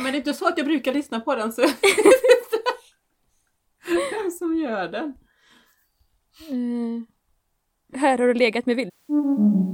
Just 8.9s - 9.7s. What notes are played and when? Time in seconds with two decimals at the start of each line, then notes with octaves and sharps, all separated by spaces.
9.09 D4
9.23 C#4
9.37 G#3
9.52 F#3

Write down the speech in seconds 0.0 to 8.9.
Men det är inte så att jag brukar lyssna på den. Så... Vem som gör den? Mm. Här har du legat med Willy.